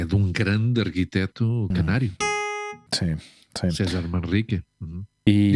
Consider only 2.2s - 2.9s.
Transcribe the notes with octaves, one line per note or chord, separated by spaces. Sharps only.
G#4